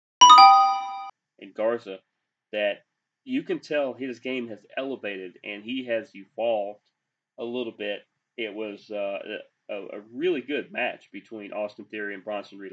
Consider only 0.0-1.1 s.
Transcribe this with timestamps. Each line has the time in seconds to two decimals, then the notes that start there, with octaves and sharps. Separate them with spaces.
0.21 B5
0.30 D#6
0.38 G5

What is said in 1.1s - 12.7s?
and Garza that you can tell his game has elevated and he has evolved a little bit. It was uh, a, a really good match between Austin Theory and Bronson Reed.